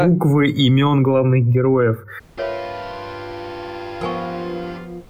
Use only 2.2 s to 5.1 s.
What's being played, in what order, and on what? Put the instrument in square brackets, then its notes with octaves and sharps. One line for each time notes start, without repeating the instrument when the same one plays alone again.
[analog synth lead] F4 [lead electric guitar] G4 B4 [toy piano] A#4 C#5 E5
[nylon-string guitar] F3 B3 [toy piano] A#4 G#5 C#6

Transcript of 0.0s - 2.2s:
буквы имен главных героев.